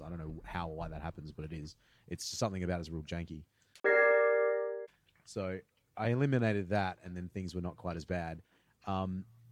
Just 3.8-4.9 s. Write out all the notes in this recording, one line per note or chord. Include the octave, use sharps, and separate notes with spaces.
G4 A#4 D5 G#6 A#6 C7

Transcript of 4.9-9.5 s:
So I eliminated that, and then things were not quite as bad. Um,